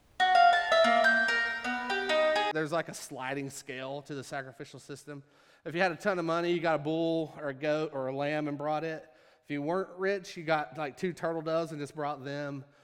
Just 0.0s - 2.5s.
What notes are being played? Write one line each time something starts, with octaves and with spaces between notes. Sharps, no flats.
F#4
F5
A5
E5
A#3
G6
A#4
B3
G4
D#4
G#4